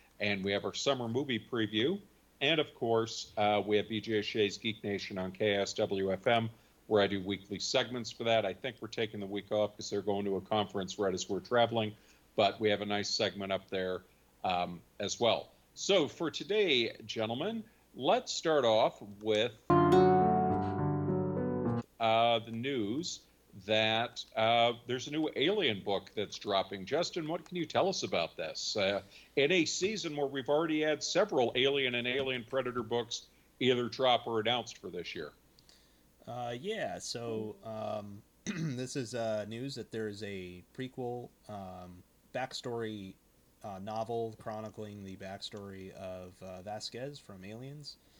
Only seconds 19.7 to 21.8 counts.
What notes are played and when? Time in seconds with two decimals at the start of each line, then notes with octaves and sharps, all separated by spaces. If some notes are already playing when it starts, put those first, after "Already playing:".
Already playing: F#2 D3 D4 F4
19.92 F#3 F#4
20.21 A3
20.50 G2
20.78 D3
21.08 F#3
21.37 B3
21.65 A#2